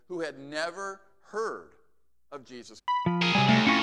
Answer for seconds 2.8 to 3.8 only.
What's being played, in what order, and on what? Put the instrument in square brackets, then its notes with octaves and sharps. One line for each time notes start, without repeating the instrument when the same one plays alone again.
[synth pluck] B5
[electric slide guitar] F3
[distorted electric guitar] G#4 A#4
[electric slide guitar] C3 F#3 G3 [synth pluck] G#5
[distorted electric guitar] D#2 [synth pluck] A3
[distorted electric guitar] F2 [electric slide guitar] C#4 E4 G#5 [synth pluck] C#6 C#7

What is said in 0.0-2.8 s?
who had never heard of Jesus